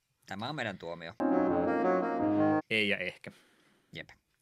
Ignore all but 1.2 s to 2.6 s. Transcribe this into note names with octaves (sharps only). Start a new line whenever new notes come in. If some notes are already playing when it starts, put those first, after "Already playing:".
Already playing: C4 C#4 D#4 F4
F#3
D#4
F2 F4
A#3
F#3
A#3
G#2 D#4
D#3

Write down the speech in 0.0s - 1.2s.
Tämä on meidän tuomio.